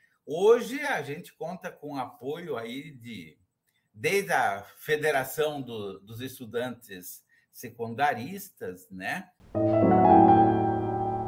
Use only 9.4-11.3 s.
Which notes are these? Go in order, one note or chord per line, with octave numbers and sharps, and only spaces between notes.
A2 D#5
E5
F#3 A3 C4 E4
F#5
G#5
A2 G5
G5